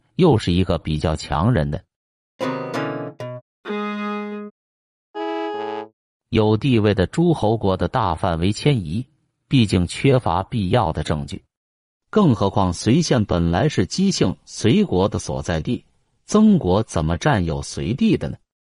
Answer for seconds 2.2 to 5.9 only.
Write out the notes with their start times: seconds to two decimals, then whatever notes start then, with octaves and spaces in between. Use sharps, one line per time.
2.41 C3 D#3 F#3 B3 C4
2.74 B2 D3 E3 A#3 C#4
3.20 B2
3.65 G#3 G#4
5.16 E4 G#4
5.54 A2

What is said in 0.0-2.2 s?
又是一个比较强人的、